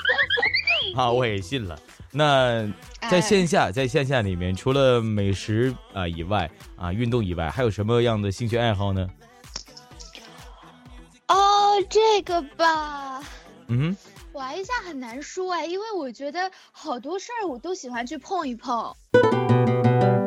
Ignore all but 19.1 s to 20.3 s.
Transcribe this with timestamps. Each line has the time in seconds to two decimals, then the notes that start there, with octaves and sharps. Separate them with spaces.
19.14 B4
19.23 A4
19.31 B2 G4
19.49 B2
19.67 B2
19.84 B2
20.01 G3